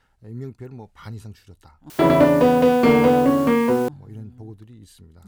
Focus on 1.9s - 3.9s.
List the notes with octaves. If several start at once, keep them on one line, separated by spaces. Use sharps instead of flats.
E2 C#3 E3 E4
E4
D4
B3
B3
E2 D3 A#3
B3
C#4
A#3
B2 B3